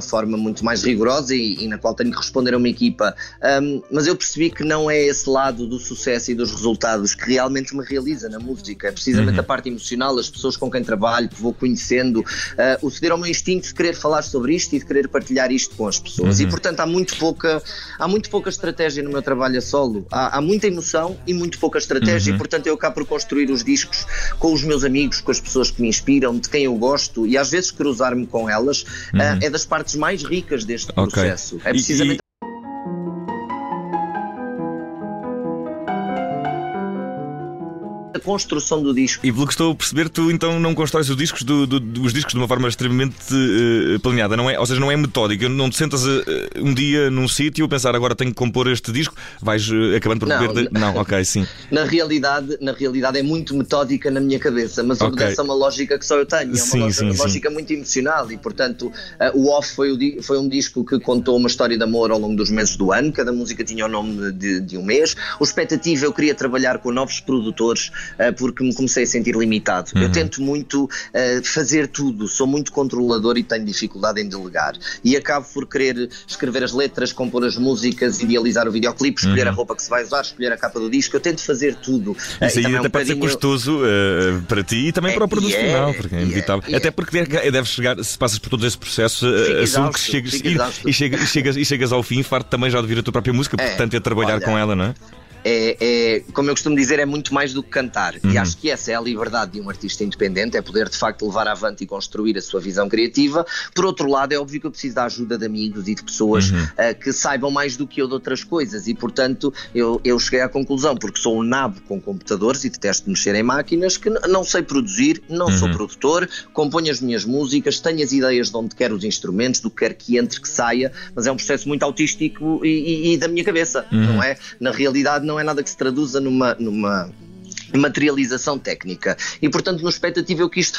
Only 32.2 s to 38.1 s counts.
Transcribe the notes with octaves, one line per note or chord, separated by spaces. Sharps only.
A#3 A#5
C#4
F3
E4
A#3 A#5
C#4 B5
F3 A5
E4 G#5
G#3 G5
B3
E3
D#4
G#3
B3
E3
D#4
G3 F#5
C4
F5
D3
F#5
F4
G3
C4
D3
F4
E3
G#3